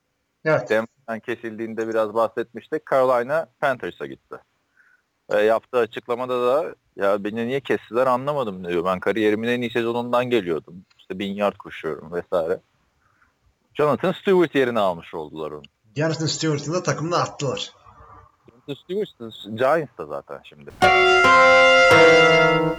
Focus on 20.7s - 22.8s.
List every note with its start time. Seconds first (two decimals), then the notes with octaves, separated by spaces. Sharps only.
20.82 F#4 D5 E5 F5
21.24 C4
21.91 D#3 E3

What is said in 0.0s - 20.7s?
Evet. Denver'den kesildiğinde biraz bahsetmiştik. Carolina Panthers'a gitti. E, yaptığı açıklamada da ya beni niye kestiler anlamadım diyor. Ben kariyerimin en iyi sezonundan geliyordum. İşte bin yard koşuyorum vesaire. Jonathan Stewart yerini almış oldular onu. Jonathan Stewart'ın da takımını attılar. Jonathan Stewart Giants'ta zaten şimdi.